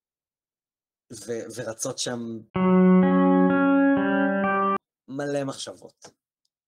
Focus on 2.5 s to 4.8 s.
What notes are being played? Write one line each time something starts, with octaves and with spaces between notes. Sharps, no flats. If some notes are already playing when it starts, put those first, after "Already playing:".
F#3
C#4
C#4
G3
G4